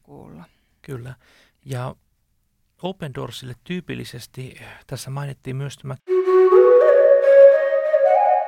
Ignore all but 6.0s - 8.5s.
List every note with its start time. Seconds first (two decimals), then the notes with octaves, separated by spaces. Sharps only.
6.08 F#4
6.24 F#4
6.51 G#4
6.56 B4
6.81 D#5
6.89 C#5
7.21 C#5
7.52 D#5
7.84 D#5
7.94 C#5
8.05 F#5
8.16 G#5
8.26 D#5